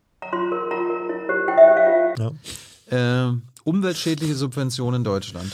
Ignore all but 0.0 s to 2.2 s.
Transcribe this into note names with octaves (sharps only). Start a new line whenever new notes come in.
A#5
F4 C6
A#4
F4 A#5
A#4
E4
G4 C5
E4 G5
E5
G4 C5
F5
F4